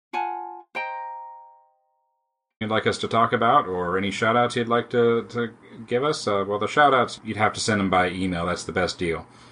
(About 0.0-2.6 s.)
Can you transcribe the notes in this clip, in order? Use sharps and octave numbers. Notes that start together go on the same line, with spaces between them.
F4 F#5 G#5 A5
C5 D#5 G5 A#5